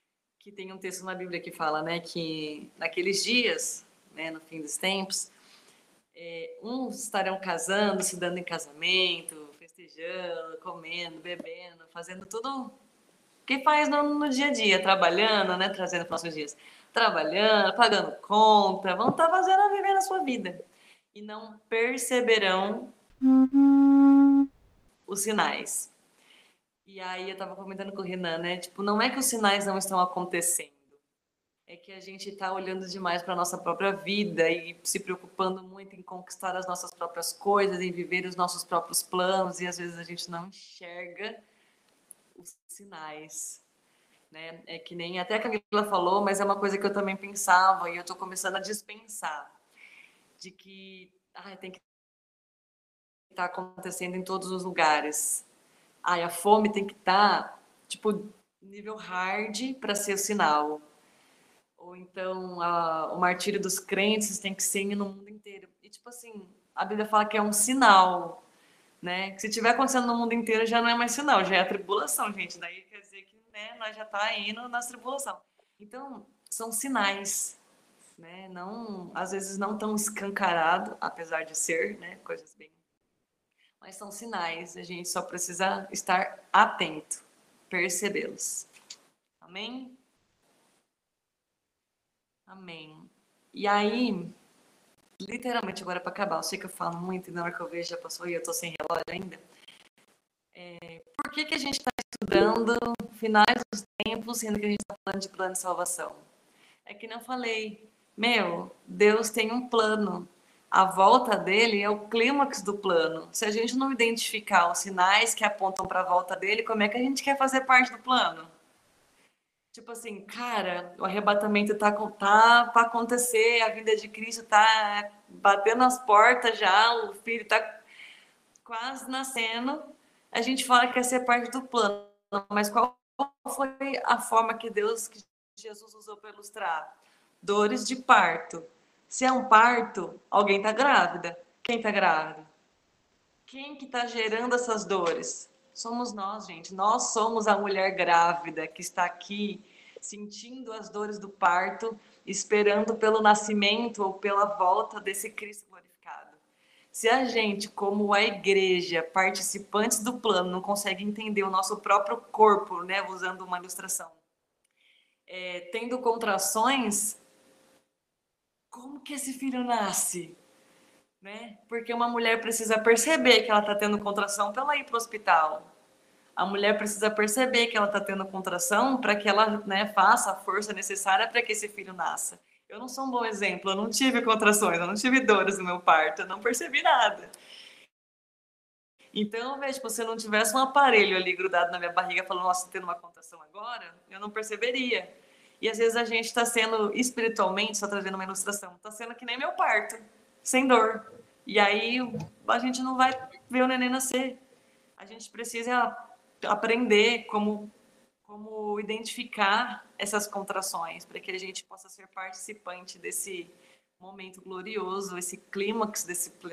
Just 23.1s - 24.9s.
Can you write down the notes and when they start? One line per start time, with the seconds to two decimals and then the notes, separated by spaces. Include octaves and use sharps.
23.22 C4
23.53 C#4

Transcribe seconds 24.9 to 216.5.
os sinais. E aí eu estava comentando com o Renan, né? Tipo, não é que os sinais não estão acontecendo, é que a gente está olhando demais para a nossa própria vida e se preocupando muito em conquistar as nossas próprias coisas, em viver os nossos próprios planos, e às vezes a gente não enxerga os sinais né? É que nem até a Camila falou, mas é uma coisa que eu também pensava e eu estou começando a dispensar de que ah, tem que estar tá acontecendo em todos os lugares. Ai, a fome tem que estar tá, tipo nível hard para ser o sinal. Ou então a, o martírio dos crentes tem que ser no mundo inteiro. E tipo assim, a Bíblia fala que é um sinal, né? Que se tiver acontecendo no mundo inteiro já não é mais sinal, já é a tribulação, gente. Daí quer dizer que né, nós já está indo na tribulação. Então, são sinais, né? Não, às vezes não tão escancarado, apesar de ser, né, coisas bem mas são sinais, a gente só precisa estar atento, percebê-los. Amém? Amém. E aí, literalmente, agora para acabar, eu sei que eu falo muito e na hora que eu vejo já passou e eu tô sem relógio ainda. É, por que, que a gente está estudando finais dos tempos, sendo que a gente está falando de plano de salvação? É que não falei, meu, Deus tem um plano. A volta dele é o clímax do plano. Se a gente não identificar os sinais que apontam para a volta dele, como é que a gente quer fazer parte do plano? Tipo assim, cara, o arrebatamento tá, tá para acontecer, a vida de Cristo tá batendo as portas já, o filho tá quase nascendo a gente fala que quer ser parte do plano, mas qual foi a forma que Deus, que Jesus usou para ilustrar? Dores de parto. Se é um parto, alguém está grávida. Quem está grávida? Quem que está gerando essas dores? Somos nós, gente. Nós somos a mulher grávida que está aqui sentindo as dores do parto, esperando pelo nascimento ou pela volta desse Cristo glorificado. Se a gente, como a igreja, participantes do plano, não consegue entender o nosso próprio corpo, né, usando uma ilustração, é, tendo contrações, como que esse filho nasce? Né? Porque uma mulher precisa perceber que ela está tendo contração para ela ir para o hospital. A mulher precisa perceber que ela está tendo contração para que ela né, faça a força necessária para que esse filho nasça. Eu não sou um bom exemplo, eu não tive contrações, eu não tive dores no meu parto, eu não percebi nada. Então, veja, tipo, se eu não tivesse um aparelho ali grudado na minha barriga falando, nossa, tendo uma contração agora, eu não perceberia. E às vezes a gente está sendo espiritualmente, só trazendo uma ilustração, está sendo que nem meu parto, sem dor. E aí a gente não vai ver o neném nascer. A gente precisa aprender como, como identificar essas contrações, para que a gente possa ser participante desse momento glorioso, esse clímax desse,